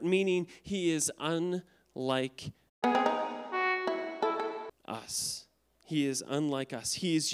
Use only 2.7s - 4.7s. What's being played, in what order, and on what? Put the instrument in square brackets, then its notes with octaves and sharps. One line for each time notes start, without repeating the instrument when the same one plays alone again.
[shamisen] B3 [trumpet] G#4
[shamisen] C4
D#4
[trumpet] F#4
[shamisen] E4
[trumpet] E4 [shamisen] A4
[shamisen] A4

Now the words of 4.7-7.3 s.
us. He is unlike us. He is